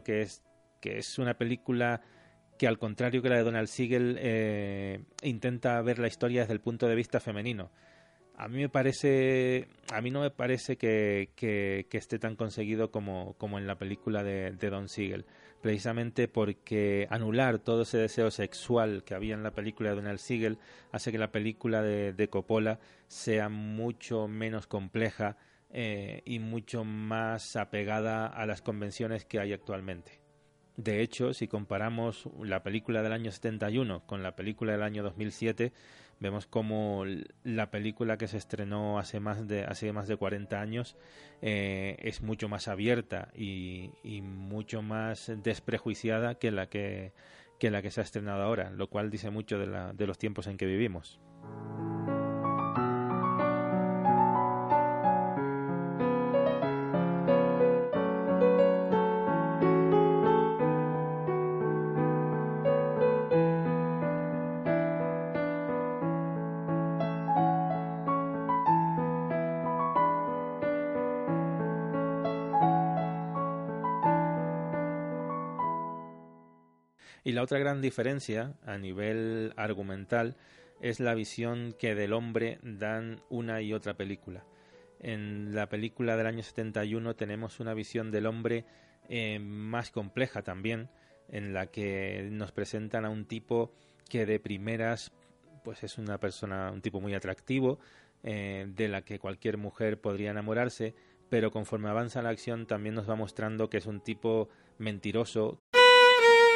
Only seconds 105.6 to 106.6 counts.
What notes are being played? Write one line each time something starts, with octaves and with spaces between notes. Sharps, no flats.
B4
A#4